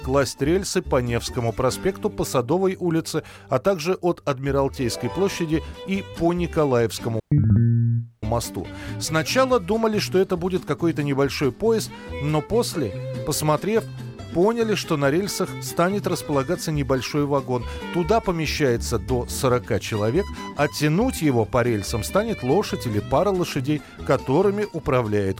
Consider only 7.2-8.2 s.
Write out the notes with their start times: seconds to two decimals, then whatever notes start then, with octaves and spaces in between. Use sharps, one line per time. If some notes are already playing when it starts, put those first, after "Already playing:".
7.32 D3
7.38 G#2
7.44 A2
7.50 G2
7.56 A#2